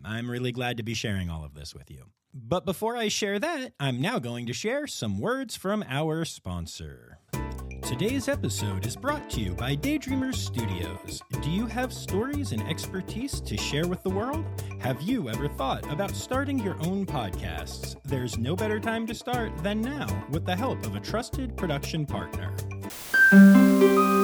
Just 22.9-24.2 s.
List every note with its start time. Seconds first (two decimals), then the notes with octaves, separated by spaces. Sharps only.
23.14 G6
23.32 G3
23.54 C4
23.81 G4
23.96 D#6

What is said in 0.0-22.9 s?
I'm really glad to be sharing all of this with you. But before I share that, I'm now going to share some words from our sponsor. Today's episode is brought to you by Daydreamers Studios. Do you have stories and expertise to share with the world? Have you ever thought about starting your own podcasts? There's no better time to start than now with the help of a trusted production partner.